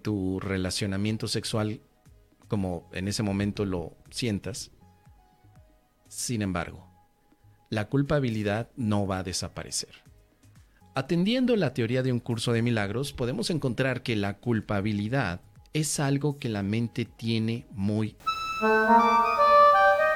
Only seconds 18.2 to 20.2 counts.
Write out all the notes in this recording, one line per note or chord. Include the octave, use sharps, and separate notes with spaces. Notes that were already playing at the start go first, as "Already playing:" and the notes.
E6
A3
A#3
D6
D#6
D5
G5
D#5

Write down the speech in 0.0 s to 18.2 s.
tu relacionamiento sexual como en ese momento lo sientas. Sin embargo, la culpabilidad no va a desaparecer. Atendiendo la teoría de un curso de milagros, podemos encontrar que la culpabilidad es algo que la mente tiene muy